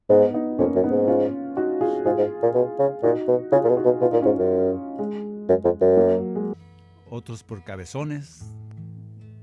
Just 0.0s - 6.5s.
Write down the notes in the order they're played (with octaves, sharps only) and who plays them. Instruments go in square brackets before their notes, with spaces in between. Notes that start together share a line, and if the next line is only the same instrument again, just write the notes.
[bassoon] G#2 [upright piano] B3 D#4
[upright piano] B3 D#4
[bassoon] F2 [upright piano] A#3 C#4
[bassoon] F#2
[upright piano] B3 D#4
[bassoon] G#2
[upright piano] C#4 F4
D#4 F#4
F4 G#4
[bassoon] G#2 [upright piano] F4 G#4
[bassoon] G#2
A#2
B2
C#3
[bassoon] A#2 [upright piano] D#4 F#4
[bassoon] B2
[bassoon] C#3 [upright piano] F4 G#4
[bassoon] A#2
B2
[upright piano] D#4 F#4
[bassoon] B2
[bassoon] B2 [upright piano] F4
[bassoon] A#2 [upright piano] D#4
[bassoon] G#2 [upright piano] C#4 F4
[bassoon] F#2
[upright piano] G#3
[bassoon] F#2
F2
F#2
[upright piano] F#3 A#3
G#3